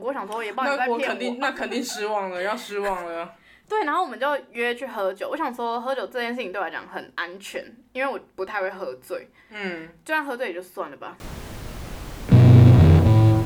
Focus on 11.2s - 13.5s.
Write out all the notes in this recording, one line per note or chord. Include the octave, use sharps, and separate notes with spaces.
G2 B2 F#3 B3
F2 D#3
A2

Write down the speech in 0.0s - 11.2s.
过，我想说也不知道你在骗那我肯定，那肯定失望了，要失望了。对，然后我们就约去喝酒。我想说，喝酒这件事情对我来讲很安全，因为我不太会喝醉，嗯，就算喝醉也就算了吧。